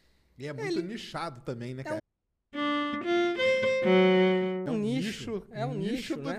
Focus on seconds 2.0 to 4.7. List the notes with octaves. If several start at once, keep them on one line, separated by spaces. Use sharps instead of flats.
D4
F4
C5
F#3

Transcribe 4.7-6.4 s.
é um nicho, é um nicho, do né?